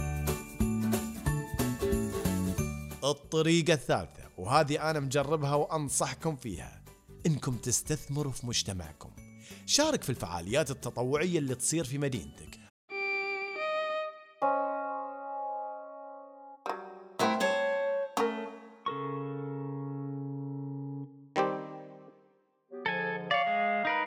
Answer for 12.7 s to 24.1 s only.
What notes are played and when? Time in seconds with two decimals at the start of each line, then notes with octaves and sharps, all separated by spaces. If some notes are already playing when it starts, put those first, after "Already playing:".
12.92 G4 D7
13.58 D#5
14.42 C#4 C5 D#5
16.66 F#3 G3
17.19 A3 C4 E4 A#4 B4 E5
17.40 C5 C#5 A5
18.17 A3 C#4 A#4
18.86 C#3 A4 A#4 C#6
21.36 D#3 G3 C4 G4
22.71 F#3 B3 G4
22.86 G#2 D3 F3 A4 G#5
23.31 C#5 D5 F5
23.47 G#3
23.85 D#4 A#4 B4